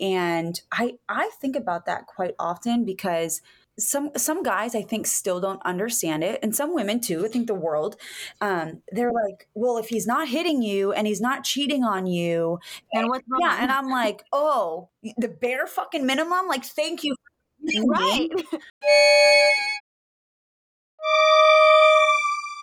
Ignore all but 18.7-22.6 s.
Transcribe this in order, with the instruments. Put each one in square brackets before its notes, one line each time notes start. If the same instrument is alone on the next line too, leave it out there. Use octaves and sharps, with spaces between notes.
[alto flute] D5 [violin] G#5 C#7
[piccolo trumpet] D#5 [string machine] D6